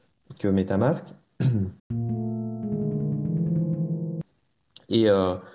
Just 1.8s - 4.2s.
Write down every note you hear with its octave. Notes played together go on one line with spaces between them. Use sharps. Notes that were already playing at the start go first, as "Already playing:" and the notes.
A#2 A#3
A3
G#3
D#3
D3
D#3
D3
D#3
E3
F3
E3
D#3
D#3